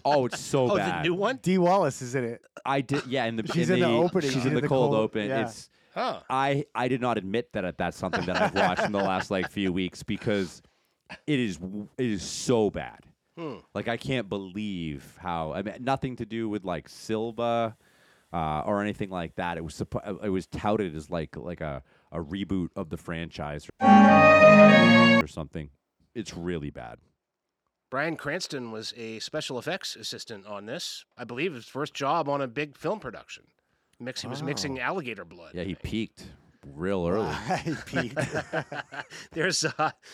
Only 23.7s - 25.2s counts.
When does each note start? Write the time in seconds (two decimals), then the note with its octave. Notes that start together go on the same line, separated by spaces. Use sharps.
23.81 G#2 G3 A#3 C#4 G5
24.11 G2 D#3 G3 D#5
24.40 G#2 D#3 G3 C4
24.70 A#2 F3 A#3 C#5